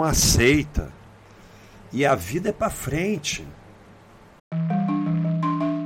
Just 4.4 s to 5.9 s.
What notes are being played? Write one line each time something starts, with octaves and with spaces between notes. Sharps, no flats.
E3
G3
D4
E3
E3
D4 C6
D4 E5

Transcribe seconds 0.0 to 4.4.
aceita. E a vida é para frente.